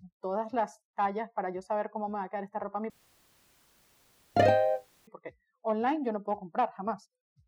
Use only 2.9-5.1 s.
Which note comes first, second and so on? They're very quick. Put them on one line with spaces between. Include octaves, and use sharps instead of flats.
F5 D5 D#5 C5 G5